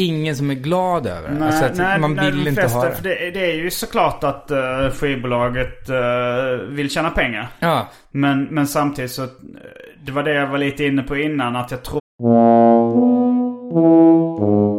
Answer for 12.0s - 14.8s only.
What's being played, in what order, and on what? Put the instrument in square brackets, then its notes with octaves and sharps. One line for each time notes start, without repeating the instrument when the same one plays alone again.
[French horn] A#2
B3
E3
G#2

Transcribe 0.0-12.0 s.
ingen som är glad över det. Alltså att man vill de inte flesta, ha det. För det, det är ju såklart att uh, skivbolaget eh, vill tjäna pengar. Ja, Men, men samtidigt så, eh, det var det jag var lite inne på innan. Att jag tror